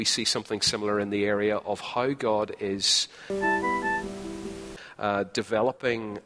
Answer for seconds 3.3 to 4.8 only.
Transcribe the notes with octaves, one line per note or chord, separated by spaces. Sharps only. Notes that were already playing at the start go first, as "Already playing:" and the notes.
Already playing: G3
E4 A5
B3 B5
G3 A5
G3
E4
G3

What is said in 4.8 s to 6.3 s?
uh, developing